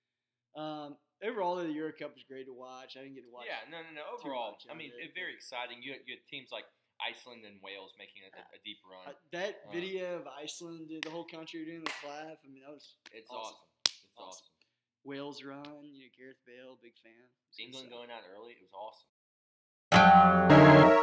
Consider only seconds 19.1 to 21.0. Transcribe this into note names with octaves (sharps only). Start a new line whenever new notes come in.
F2 F#3 G4
D3 D#4 A#4 C#5 E5 G#5 C6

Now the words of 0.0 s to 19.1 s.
Um, overall, the Euro Cup was great to watch. I didn't get to watch. Yeah, no, no, no. Overall, I mean, it, very exciting. You had, you had teams like Iceland and Wales making a, a, a deep run. Uh, that Uh, video of Iceland, the whole country doing the clap. I mean, that was It's awesome. awesome. It's Awesome. awesome. Wales run. You know, Gareth Bale, big fan. England going out early. It was awesome.